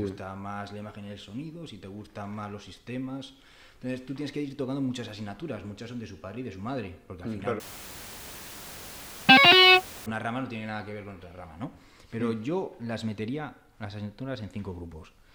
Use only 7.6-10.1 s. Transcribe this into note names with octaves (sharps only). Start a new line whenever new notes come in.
C4
C#5
F4
F#4